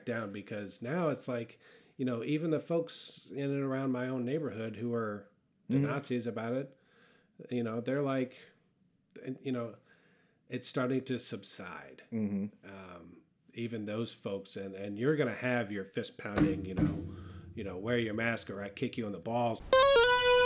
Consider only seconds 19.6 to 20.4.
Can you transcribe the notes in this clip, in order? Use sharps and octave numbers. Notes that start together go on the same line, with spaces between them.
C5
C#5
A#4
B4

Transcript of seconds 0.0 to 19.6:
down because now it's like, you know, even the folks in and around my own neighborhood who are the Nazis about it, you know, they're like, you know, it's starting to subside. Um, even those folks, and, and you're going to have your fist pounding, you know, you know, wear your mask or I kick you in the balls,